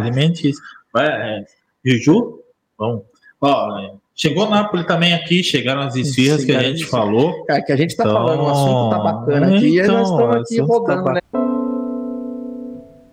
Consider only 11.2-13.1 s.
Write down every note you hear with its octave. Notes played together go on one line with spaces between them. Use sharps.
B3 C#4 A4 B4 C5 E5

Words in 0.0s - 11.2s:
alimentícia. Vai, é, Juju? Bom. Ó, chegou a Nápoles também aqui, chegaram as esfirras que a gente as falou. É que a gente tá Então, falando, o assunto tá bacana aqui, e aí nós então, estamos o aqui tá rodando o bacana.